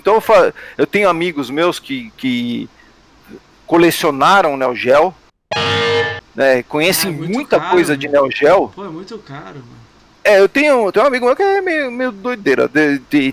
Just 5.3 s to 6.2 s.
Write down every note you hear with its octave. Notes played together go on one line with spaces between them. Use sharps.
A#4 G#5